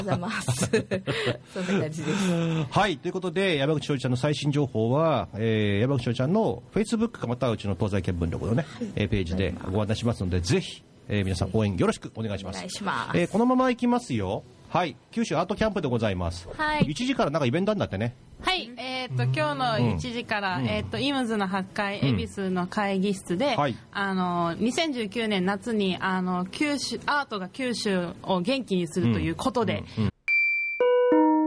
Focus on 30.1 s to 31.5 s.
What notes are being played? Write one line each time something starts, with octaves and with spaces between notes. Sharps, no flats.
D7
B4
D#4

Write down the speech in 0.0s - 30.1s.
あざます。そんな感じです。はい。ということで、山口翔ちゃんの最新情報は、えー、山口翔ちゃんの Facebook かまたはうちの東西見聞録のね、えーページでご案内しますので、ぜひ、えー皆さん応援よろしくお願いします。お願いします。えーこのまま行きますよ。はい。九州アートキャンプでございます。はい。1時からなんかイベントあんだってね。はい、えっ、と、今日の 1時から、えっ、と、イムズの8階、うん。恵比寿の会議室で、はい。あの、2019年夏に、あの、九州、アートが九州を元気にするということで、うん。